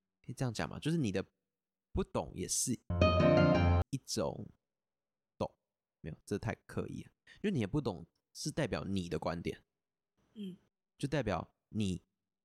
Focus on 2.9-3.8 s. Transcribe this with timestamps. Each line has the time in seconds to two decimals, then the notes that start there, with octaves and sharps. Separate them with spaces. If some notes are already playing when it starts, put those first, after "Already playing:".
Already playing: F2
3.01 D#5
3.19 D3 F3 C4 D#5
3.37 F5
3.55 F2 G5